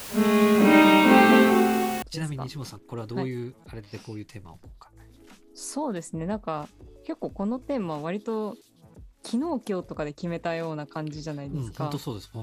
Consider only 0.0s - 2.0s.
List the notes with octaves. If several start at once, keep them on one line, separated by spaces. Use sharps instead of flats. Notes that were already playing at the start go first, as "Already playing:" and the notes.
G#3 A3
G3 D#4
A3 C4 G4
F#4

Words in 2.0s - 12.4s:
ちなみに西本さん、これはどういう、あれでこういうテーマを今回？そうですねなんか結構このテーマは割と昨日今日とかで決めたような感じじゃないうん、ですか、本当そうです。